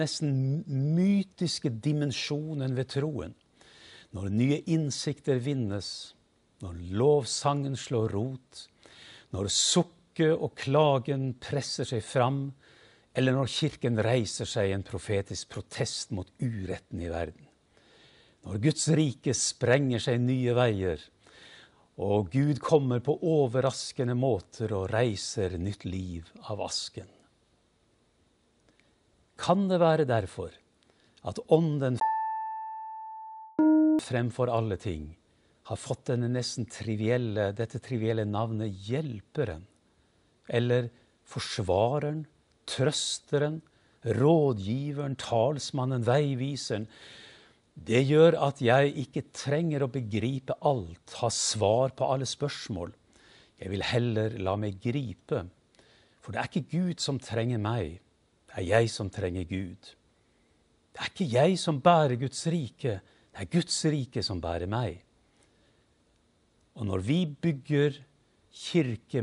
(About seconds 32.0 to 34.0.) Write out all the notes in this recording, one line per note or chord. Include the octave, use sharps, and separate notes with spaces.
A5
D#4